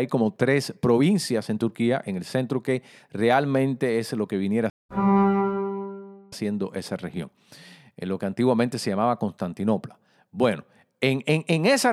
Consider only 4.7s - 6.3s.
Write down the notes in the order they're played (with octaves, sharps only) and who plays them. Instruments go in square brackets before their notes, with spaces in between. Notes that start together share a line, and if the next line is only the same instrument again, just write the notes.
[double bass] G3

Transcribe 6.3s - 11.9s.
siendo esa región, en lo que antiguamente se llamaba Constantinopla. Bueno, en, esa